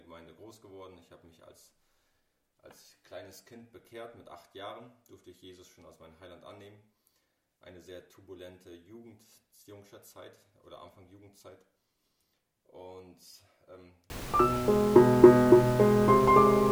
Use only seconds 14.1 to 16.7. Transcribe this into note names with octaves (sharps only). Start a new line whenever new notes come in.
D6
B2 E6
G#3
B2
B2
B2
G#3
C3 C6
C6
G#3 D6